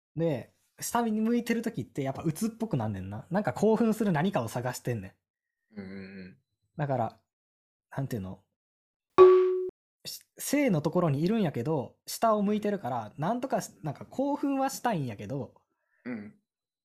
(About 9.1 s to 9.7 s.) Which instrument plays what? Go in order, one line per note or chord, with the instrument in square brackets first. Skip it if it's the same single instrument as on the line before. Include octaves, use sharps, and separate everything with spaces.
[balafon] F#4